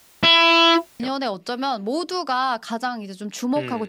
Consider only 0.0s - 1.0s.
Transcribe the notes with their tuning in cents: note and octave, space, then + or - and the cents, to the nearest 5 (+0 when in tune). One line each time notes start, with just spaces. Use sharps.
E4 +20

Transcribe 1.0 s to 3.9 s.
내년에 어쩌면 모두가 가장 이제 좀 주목하고 음.